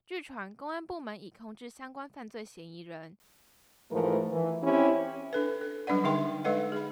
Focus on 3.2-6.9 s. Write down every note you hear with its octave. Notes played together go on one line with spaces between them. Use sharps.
G#2 E3 F3 A3 A#4
E3
C4 C#4 E4 G4
D4 A4 B4
A4
F#3 G3 D4 B4 D5 F#5
D3 D#4 G#4 E5 G5 C6
G#3 D#4 A4 B4 D#5 F#5
G#4 B5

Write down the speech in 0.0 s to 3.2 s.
据传，公安部门已控制相关犯罪嫌疑人。